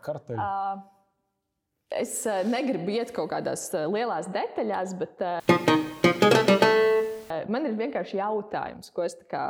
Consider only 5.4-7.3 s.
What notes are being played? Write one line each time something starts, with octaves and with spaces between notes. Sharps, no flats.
F3
D#3
F3
G#3
A#3
A3
G3
A3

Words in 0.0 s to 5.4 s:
Karteļi. Uh, Es negribu iet kaut kādās lielās detaļās, bet